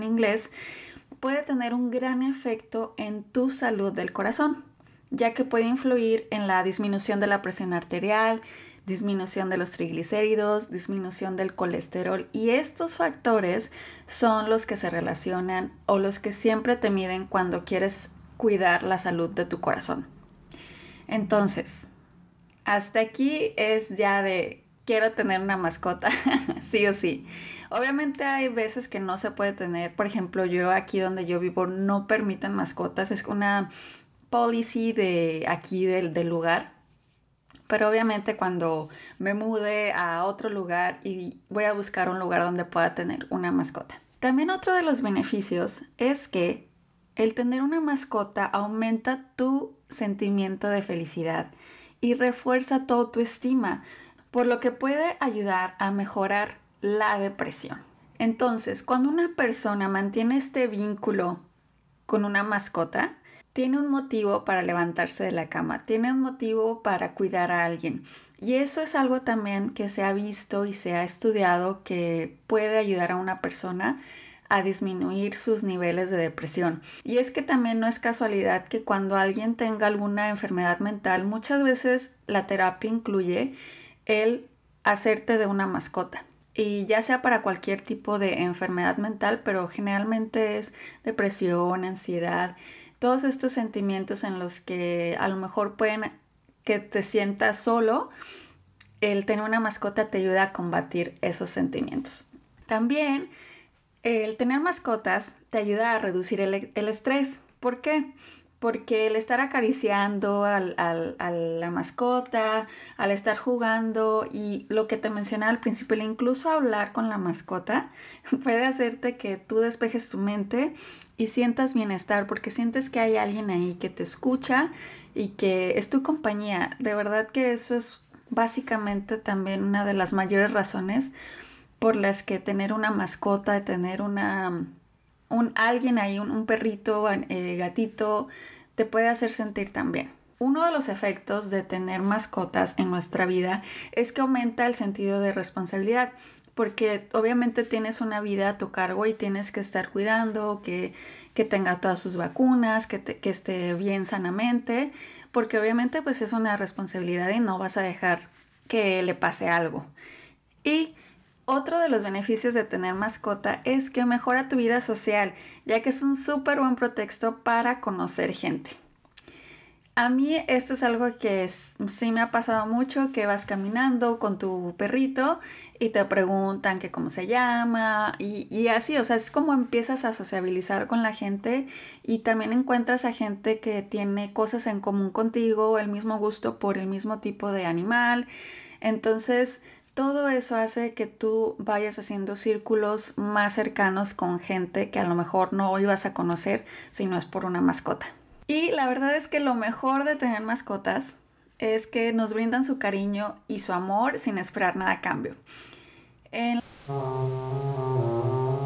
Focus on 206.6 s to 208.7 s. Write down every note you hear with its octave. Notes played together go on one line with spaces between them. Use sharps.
C#3
C3
C3
C#3
C3
A#2
C3
C#3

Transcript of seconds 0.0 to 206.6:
inglés, puede tener un gran efecto en tu salud del corazón, ya que puede influir en la disminución de la presión arterial, disminución de los triglicéridos, disminución del colesterol y estos factores son los que se relacionan o los que siempre te miden cuando quieres cuidar la salud de tu corazón. Entonces, hasta aquí es ya de quiero tener una mascota, sí o sí. Obviamente hay veces que no se puede tener, por ejemplo, yo aquí donde yo vivo no permiten mascotas, es una policy de aquí del, del lugar. Pero obviamente cuando me mude a otro lugar y voy a buscar un lugar donde pueda tener una mascota. También otro de los beneficios es que el tener una mascota aumenta tu sentimiento de felicidad y refuerza tu estima, por lo que puede ayudar a mejorar la depresión. Entonces, cuando una persona mantiene este vínculo con una mascota, tiene un motivo para levantarse de la cama, tiene un motivo para cuidar a alguien. Y eso es algo también que se ha visto y se ha estudiado que puede ayudar a una persona a disminuir sus niveles de depresión. Y es que también no es casualidad que cuando alguien tenga alguna enfermedad mental, muchas veces la terapia incluye el hacerte de una mascota. Y ya sea para cualquier tipo de enfermedad mental, pero generalmente es depresión, ansiedad, todos estos sentimientos en los que a lo mejor pueden que te sientas solo, el tener una mascota te ayuda a combatir esos sentimientos. También el tener mascotas te ayuda a reducir el, estrés. ¿Por qué? Porque el estar acariciando a la mascota, al estar jugando y lo que te mencioné al principio, incluso hablar con la mascota, puede hacerte que tú despejes tu mente y sientas bienestar porque sientes que hay alguien ahí que te escucha y que es tu compañía. De verdad que eso es básicamente también una de las mayores razones por las que tener una mascota, tener una, un alguien ahí, un, perrito, eh, gatito, te puede hacer sentir tan bien. Uno de los efectos de tener mascotas en nuestra vida es que aumenta el sentido de responsabilidad porque obviamente tienes una vida a tu cargo y tienes que estar cuidando, que, que tenga todas sus vacunas, que, que, esté bien sanamente, porque obviamente pues es una responsabilidad y no vas a dejar que le pase algo. Y otro de los beneficios de tener mascota es que mejora tu vida social, ya que es un súper buen pretexto para conocer gente. A mí esto es algo que sí me ha pasado mucho, que vas caminando con tu perrito y te preguntan que cómo se llama y, y, así, o sea, es como empiezas a sociabilizar con la gente y también encuentras a gente que tiene cosas en común contigo, el mismo gusto por el mismo tipo de animal. Entonces, todo eso hace que tú vayas haciendo círculos más cercanos con gente que a lo mejor no ibas a conocer si no es por una mascota. Y la verdad es que lo mejor de tener mascotas es que nos brindan su cariño y su amor sin esperar nada a cambio. En